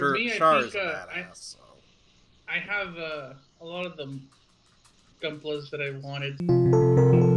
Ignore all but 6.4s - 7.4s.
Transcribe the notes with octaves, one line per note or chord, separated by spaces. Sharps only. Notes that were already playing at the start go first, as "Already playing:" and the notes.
Already playing: F3
C3 F4
C3
A4
C3
C3 A#4
F3
A4